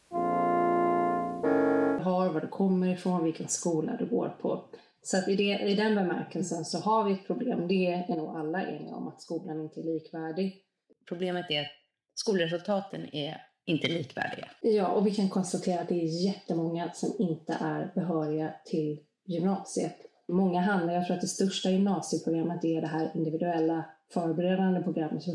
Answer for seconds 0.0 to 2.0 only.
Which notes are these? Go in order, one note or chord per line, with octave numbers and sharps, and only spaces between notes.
A#1 F2 F4
A2 D#3 C#4